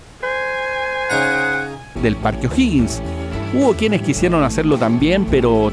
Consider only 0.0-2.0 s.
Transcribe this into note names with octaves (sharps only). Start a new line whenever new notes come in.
C5 G#5
C#3 D#4 F#5 A#5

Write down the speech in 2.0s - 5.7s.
del Parque O'Higgins. Hubo quienes quisieron hacerlo también, pero